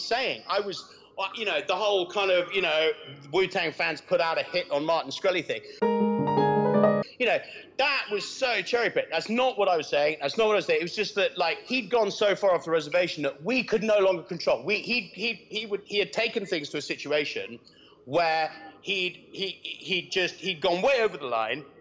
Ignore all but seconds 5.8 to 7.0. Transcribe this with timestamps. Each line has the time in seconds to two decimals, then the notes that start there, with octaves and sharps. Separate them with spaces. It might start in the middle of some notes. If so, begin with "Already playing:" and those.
5.82 G#3 A#4 A#5
6.00 G#3
6.19 D3
6.27 A#5
6.37 D3 G#4 G#5
6.56 G#3
6.65 B4
6.74 G#3 D5
6.83 D#5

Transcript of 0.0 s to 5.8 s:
saying. I was uh, you know, the whole kind of, you know, Wu Tang fans put out a hit on Martin Shkreli thing.